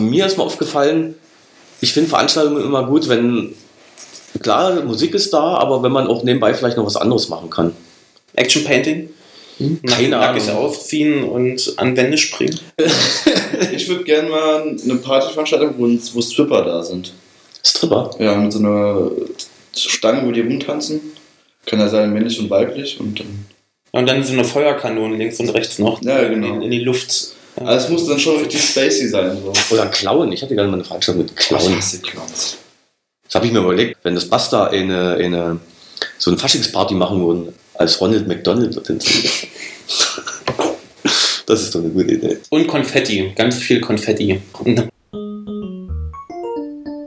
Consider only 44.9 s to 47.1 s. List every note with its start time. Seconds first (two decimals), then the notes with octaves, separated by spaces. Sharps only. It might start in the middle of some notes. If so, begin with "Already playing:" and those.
45.13 G#3
45.47 G#3
45.62 F#3
45.88 D#2
46.13 C#6
46.30 F4
46.43 A#4
46.56 D4
46.86 D4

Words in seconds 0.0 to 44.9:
mir ist mal aufgefallen, ich finde Veranstaltungen immer gut, wenn, klar, Musik ist da, aber wenn man auch nebenbei vielleicht noch was anderes machen kann. Action Painting? Keine Nackig Ahnung. ausziehen und an Wände springen? Ich würde gerne mal eine Partyveranstaltung, wo, wo Stripper da sind. Stripper. Ja, mit so einer Stange, wo die rumtanzen. Kann ja sein, männlich und weiblich. Und dann, Und dann so eine Feuerkanone links und rechts noch Ja, genau. in, in die Luft. Also es muss dann schon richtig spacey sein. So. Oder Klauen. Ich hatte gerne mal eine Veranstaltung mit Klauen. hasse Clowns. Das habe ich mir überlegt, wenn das Basta eine, eine, so eine Faschingsparty machen würden, als Ronald McDonald dorthin. Das ist doch eine gute Idee. Und Konfetti, ganz viel Konfetti. Und eine